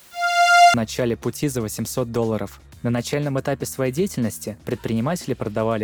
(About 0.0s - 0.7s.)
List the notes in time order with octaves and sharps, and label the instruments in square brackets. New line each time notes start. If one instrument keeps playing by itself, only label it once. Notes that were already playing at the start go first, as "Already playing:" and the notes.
[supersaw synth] F5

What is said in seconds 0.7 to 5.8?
начале пути за 800 долларов. На начальном этапе своей деятельности предприниматели продавали